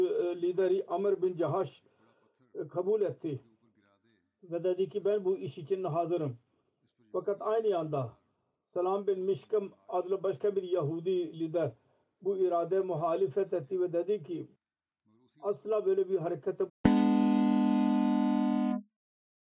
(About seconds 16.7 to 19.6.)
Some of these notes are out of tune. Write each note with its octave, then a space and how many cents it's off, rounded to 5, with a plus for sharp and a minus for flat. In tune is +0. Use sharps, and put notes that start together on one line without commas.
G#3 -15 B3 +0 D4 +0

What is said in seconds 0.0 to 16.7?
e, lideri Amr bin Cahaş e, kabul etti. Ve dedi ki ben bu iş için hazırım. Fakat aynı anda Selam bin Mişkam adlı başka bir Yahudi lider bu irade muhalefet etti ve dedi ki asla böyle bir harekete